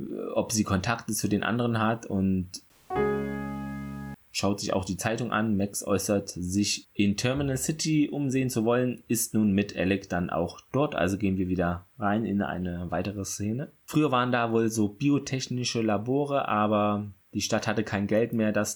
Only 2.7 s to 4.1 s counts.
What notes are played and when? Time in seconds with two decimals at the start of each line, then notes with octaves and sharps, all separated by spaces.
2.90 F#4
2.95 C#2 C#3 G#3 G#4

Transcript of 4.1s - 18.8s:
schaut sich auch die Zeitung an. Max äußert, sich in Terminal City umsehen zu wollen, ist nun mit Alec dann auch dort. Also gehen wir wieder rein in eine weitere Szene. Früher waren da wohl so biotechnische Labore, aber die Stadt hatte kein Geld mehr, das